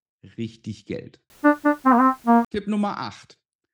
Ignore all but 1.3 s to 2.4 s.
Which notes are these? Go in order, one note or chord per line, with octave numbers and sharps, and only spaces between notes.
D4
D4
C4
A#3
C4
A#3